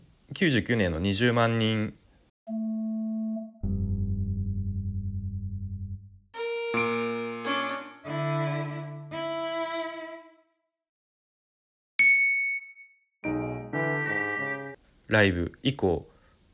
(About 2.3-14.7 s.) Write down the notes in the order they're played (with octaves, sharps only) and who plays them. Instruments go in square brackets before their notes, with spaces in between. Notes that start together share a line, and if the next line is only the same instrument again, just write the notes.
[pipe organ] A3
[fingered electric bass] F1 G2
[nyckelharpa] A#4
[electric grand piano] A#2 D7
[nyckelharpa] C#4 D4
[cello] D3 E4
E4
[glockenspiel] C#7
[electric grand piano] B1 D#4 D7 [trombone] G#3
[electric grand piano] D3 [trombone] E3 [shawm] G4
[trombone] G#2 [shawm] G4 [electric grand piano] A#6 B6
[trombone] C#3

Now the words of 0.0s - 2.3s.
う99年の20万人